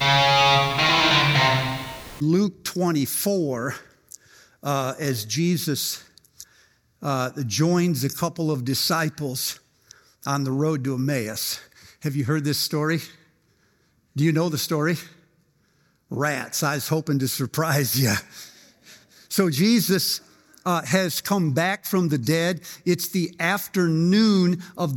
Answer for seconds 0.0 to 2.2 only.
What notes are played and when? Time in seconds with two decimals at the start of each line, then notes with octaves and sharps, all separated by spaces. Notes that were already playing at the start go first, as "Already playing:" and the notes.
Already playing: C#3
0.79 D#3
0.89 E3
1.00 D#3
1.11 D3
1.35 C3